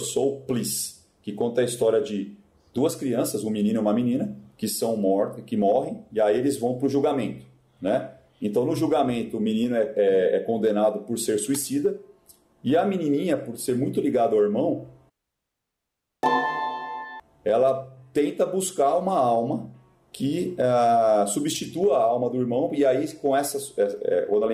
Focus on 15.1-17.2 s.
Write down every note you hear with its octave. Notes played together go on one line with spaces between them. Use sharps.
A5 C6